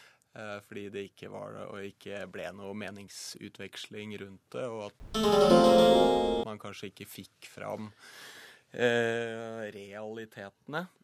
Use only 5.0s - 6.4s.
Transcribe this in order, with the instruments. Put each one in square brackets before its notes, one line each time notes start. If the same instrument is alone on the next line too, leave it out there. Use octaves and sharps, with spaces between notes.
[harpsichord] A3
G#3
G3
F#3
[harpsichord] F3 [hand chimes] A3 C4 F4 A4 C5
[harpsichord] A#3
A#3
[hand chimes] F#4 A#4 D#5 G#5